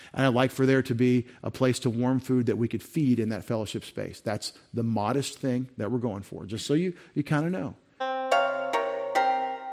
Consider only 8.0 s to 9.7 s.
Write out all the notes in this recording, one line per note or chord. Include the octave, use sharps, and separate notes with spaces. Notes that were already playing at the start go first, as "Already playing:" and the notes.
Already playing: C4
C3 C#5 F5
C3 A#4 C#5
C4 G4 A#4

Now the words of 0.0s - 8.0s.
And I'd like for there to be a place to warm food that we could feed in that fellowship space. That's the modest thing that we're going for, just so you, you kind of know.